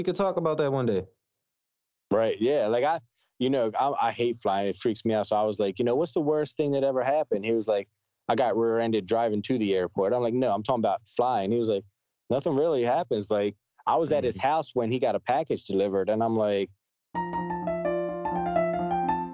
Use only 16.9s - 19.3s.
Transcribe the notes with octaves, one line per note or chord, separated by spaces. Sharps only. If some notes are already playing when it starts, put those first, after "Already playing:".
F3 A#5
F3 A#5
A5
F3 E5
F4 D5
F4
A5
F3 G5
F5
F3 E5
F5
F3
G5
C4
A5